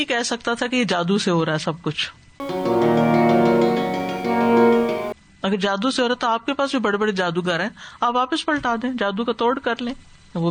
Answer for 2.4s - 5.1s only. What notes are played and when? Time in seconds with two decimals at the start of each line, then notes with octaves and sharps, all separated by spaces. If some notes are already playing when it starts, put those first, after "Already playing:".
Already playing: C#4
2.49 F#3
2.65 A#2 F#3 A#3
2.82 D#3
2.97 A#4
3.14 F#4
3.29 F#3
3.45 F#3
3.61 F#4
3.76 C#4
3.94 A#4
4.09 A#4
4.24 A#2 A#3 F#4
4.40 G#3
4.57 F#4
4.72 A#4
4.89 G#3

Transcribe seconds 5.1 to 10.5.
اگر جادو سے ہو رہا تو آپ کے پاس بھی بڑے بڑے جادوگر ہیں۔ آپ واپس پلٹا دیں، جادو کا توڑ کر لیں۔ وہ